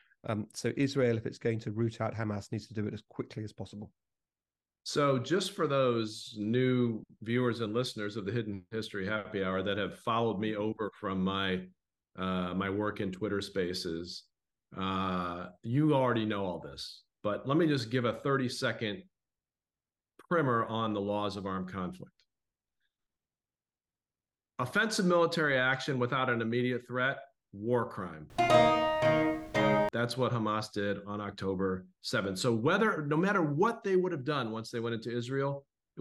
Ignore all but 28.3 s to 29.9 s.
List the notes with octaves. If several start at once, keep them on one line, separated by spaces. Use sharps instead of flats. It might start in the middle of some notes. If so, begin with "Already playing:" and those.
F4
D#3 A#3 D#4
D#3 A#3
C#3 G#3 D#4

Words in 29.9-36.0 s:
That's what Hamas did on October 7th. So whether no matter what they would have done once they went into Israel, it